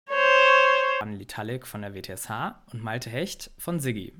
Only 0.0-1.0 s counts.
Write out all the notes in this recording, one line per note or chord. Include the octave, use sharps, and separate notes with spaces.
C5 C#5